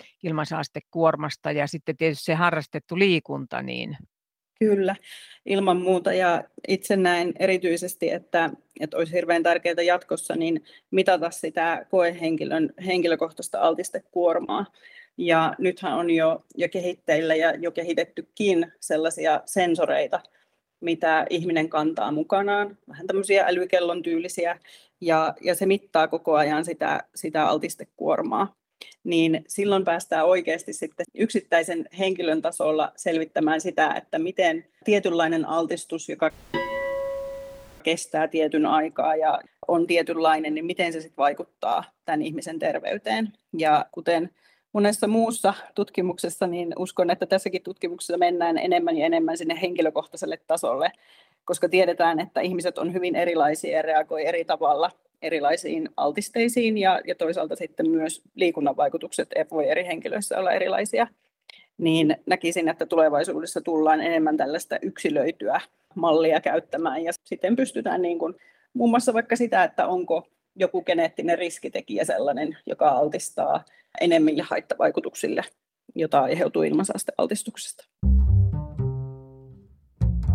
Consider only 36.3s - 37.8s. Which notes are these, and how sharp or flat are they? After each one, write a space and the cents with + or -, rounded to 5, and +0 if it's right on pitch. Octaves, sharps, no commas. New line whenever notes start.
C#5 -20 B5 -5